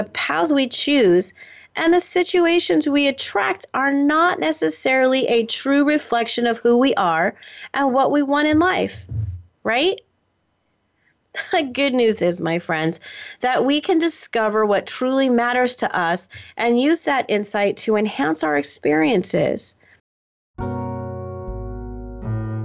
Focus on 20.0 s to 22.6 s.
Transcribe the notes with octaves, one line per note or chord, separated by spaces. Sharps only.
F#2 B2 G#3 B3 F#4 A#4 C#5
G#1
A2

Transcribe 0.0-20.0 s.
paths we choose, and the situations we attract are not necessarily a true reflection of who we are and what we want in life, right? The good news is, my friends, that we can discover what truly matters to us and use that insight to enhance our experiences,